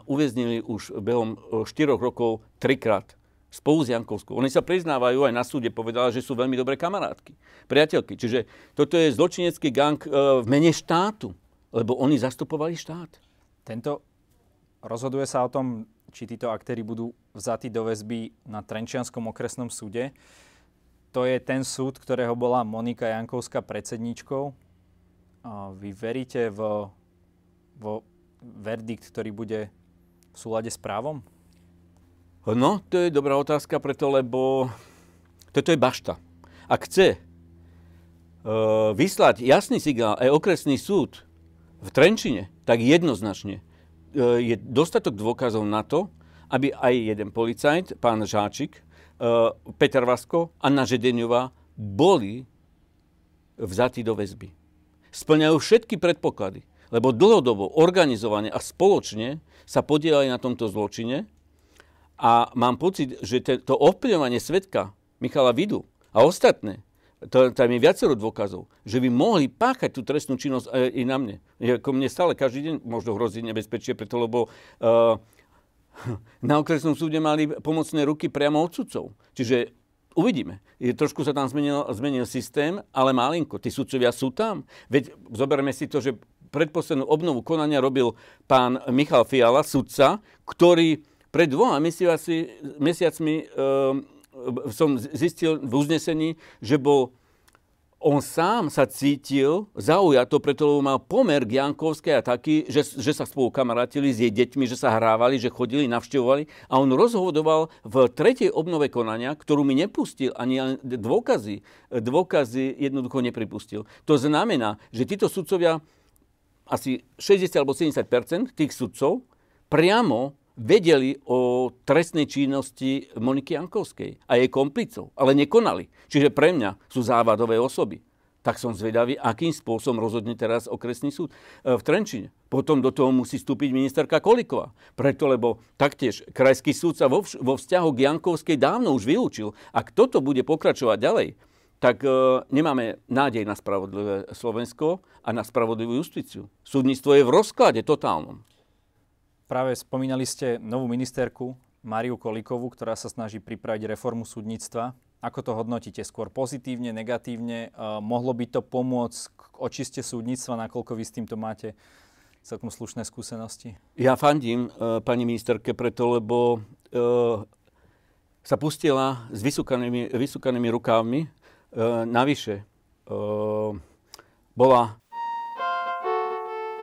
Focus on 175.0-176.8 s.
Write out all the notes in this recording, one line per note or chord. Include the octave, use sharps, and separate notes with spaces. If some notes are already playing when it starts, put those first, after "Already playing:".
A#5
C5 F5
F#4 A4
A4